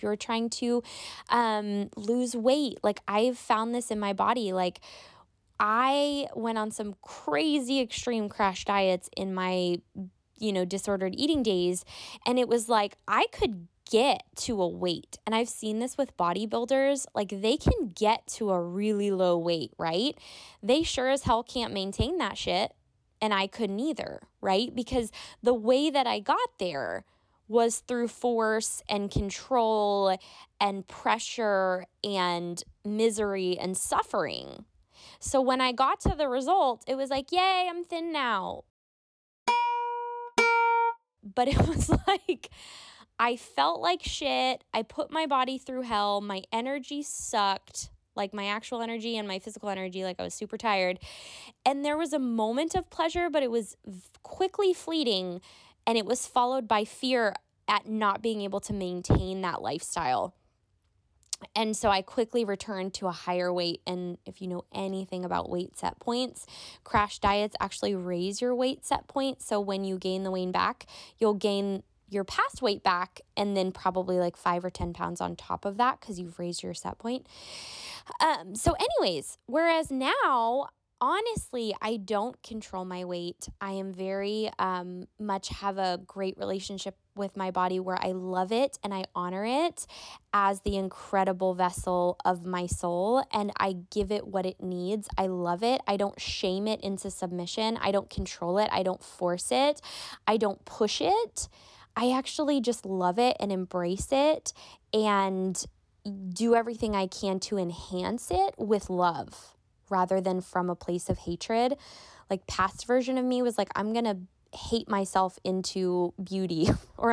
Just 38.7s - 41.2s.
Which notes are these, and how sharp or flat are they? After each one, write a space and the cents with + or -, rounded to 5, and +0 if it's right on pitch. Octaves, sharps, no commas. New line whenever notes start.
A#4 +45
A#4 -5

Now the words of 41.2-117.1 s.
But it was like, I felt like shit. I put my body through hell. My energy sucked, like my actual energy and my physical energy. Like I was super tired. And there was a moment of pleasure, but it was quickly fleeting. And it was followed by fear at not being able to maintain that lifestyle. And so I quickly returned to a higher weight. And if you know anything about weight set points, crash diets actually raise your weight set point. So when you gain the weight back, you'll gain your past weight back and then probably like five or 10 pounds on top of that because you've raised your set point. Um, so, anyways, whereas now honestly, I don't control my weight. I am very um, much have a great relationship with my body where I love it and I honor it as the incredible vessel of my soul and I give it what it needs. I love it. I don't shame it into submission. I don't control it. I don't force it. I don't push it. I actually just love it and embrace it and do everything I can to enhance it with love rather than from a place of hatred. Like past version of me was like I'm going to hate myself into beauty or